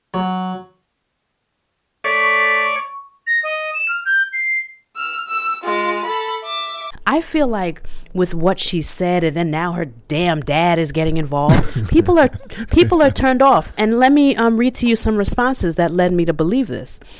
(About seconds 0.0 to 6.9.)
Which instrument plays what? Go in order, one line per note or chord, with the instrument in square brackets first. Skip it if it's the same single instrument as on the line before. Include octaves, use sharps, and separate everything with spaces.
[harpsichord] F#3
[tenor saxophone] A3 [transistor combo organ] C#5 D5 [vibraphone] C#6
[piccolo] A#6
D#5
E7
F6
G6
C7
[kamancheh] E6 F6
E6
G#3 F4
A4 B5
E5 D6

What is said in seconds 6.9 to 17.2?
I feel like with what she said, and then now her damn dad is getting involved, people are people are turned off. And let me um, read to you some responses that led me to believe this.